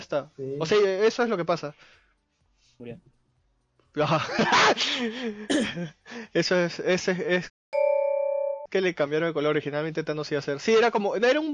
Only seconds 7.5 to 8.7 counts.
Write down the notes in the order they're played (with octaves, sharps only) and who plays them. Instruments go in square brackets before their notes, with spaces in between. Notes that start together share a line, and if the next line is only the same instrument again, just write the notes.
[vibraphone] C#5 D5 A5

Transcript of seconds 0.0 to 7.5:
está. Sí. O sea, eso es lo que pasa. Murió. Eso es, es, es